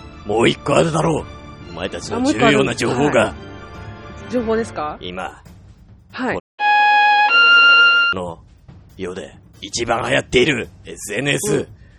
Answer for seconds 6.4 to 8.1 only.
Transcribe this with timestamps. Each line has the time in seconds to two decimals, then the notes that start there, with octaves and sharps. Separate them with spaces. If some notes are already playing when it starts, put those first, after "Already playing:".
6.61 G#5
7.32 F6